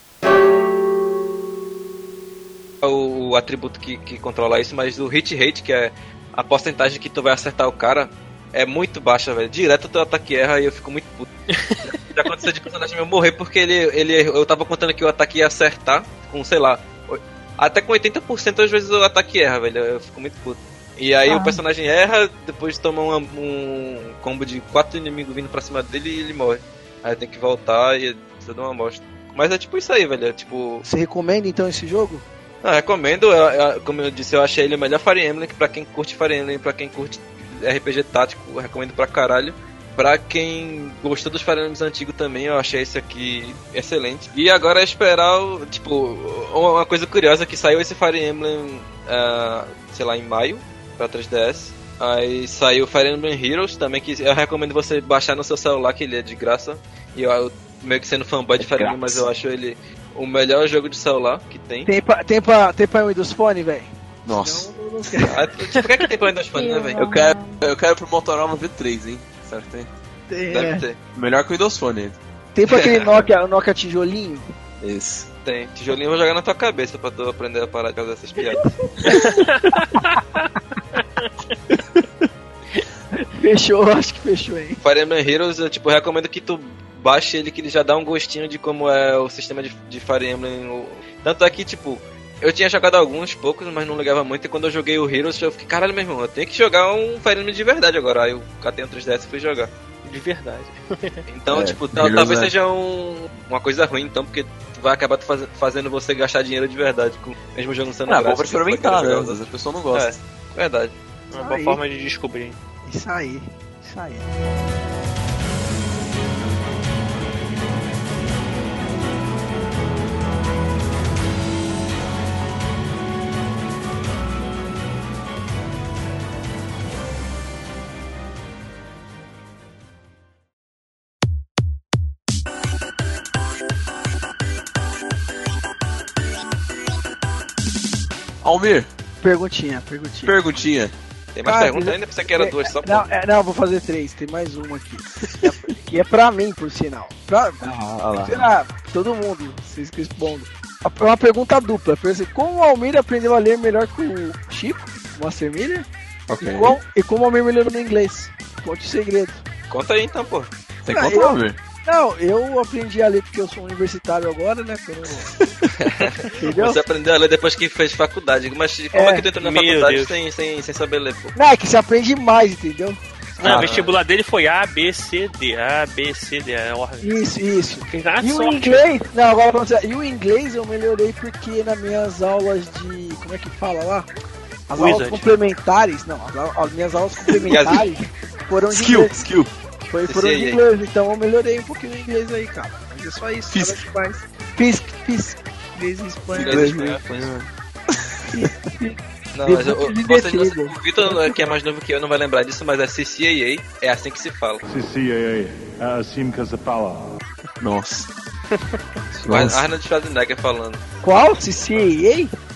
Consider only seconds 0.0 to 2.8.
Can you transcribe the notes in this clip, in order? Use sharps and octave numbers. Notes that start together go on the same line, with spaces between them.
F#3 A3 G4 C#5